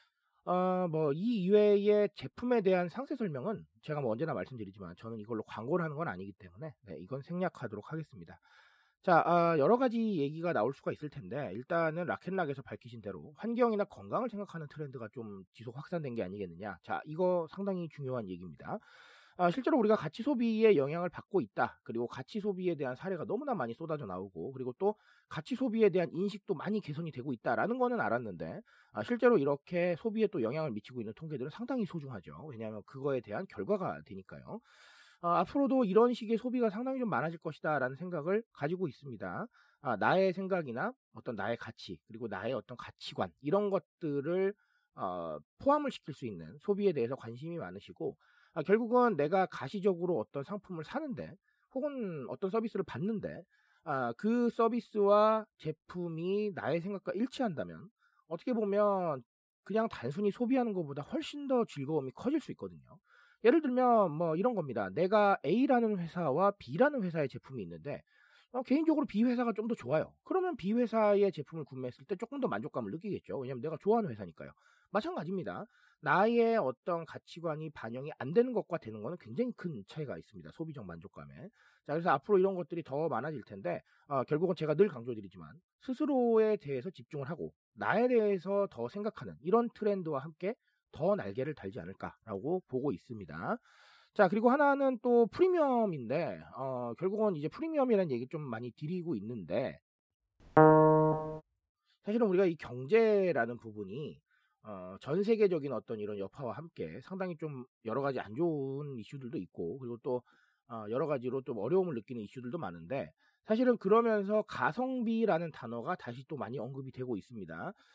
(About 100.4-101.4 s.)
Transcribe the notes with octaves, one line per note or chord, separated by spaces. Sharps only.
D#3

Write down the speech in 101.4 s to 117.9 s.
사실은 우리가 이 경제라는 부분이, 어, 전 세계적인 어떤 이런 여파와 함께 상당히 좀 여러 가지 안 좋은 이슈들도 있고, 그리고 또, 어, 여러 가지로 좀 어려움을 느끼는 이슈들도 많은데, 사실은 그러면서 가성비라는 단어가 다시 또 많이 언급이 되고 있습니다.